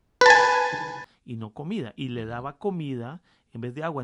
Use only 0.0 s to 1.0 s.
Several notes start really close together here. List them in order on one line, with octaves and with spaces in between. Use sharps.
B4 A5 G#5